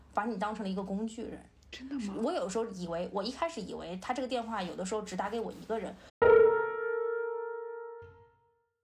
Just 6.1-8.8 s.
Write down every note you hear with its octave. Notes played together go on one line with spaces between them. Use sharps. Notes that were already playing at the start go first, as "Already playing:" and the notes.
A4 A#4